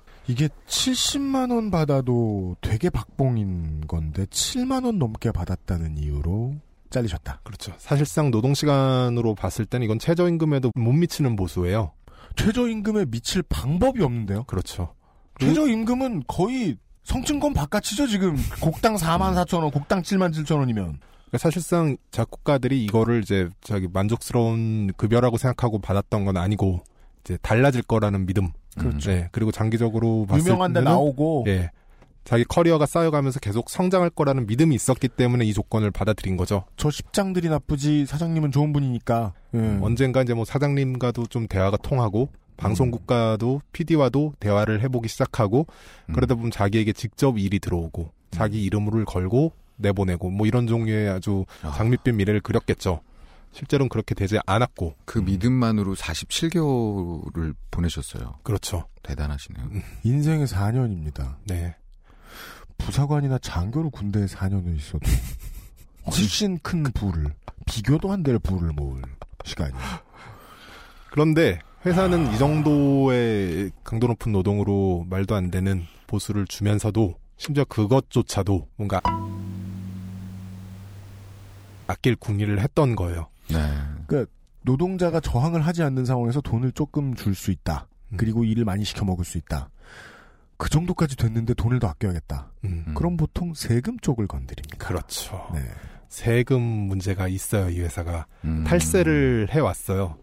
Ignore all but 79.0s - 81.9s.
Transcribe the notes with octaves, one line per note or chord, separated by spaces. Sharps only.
G2 F#3 A#3 E4 B5